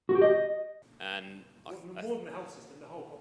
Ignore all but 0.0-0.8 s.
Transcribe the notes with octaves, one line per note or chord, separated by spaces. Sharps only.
F#4
G4
D#5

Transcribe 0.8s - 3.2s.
And well, I, more than the health system, the whole.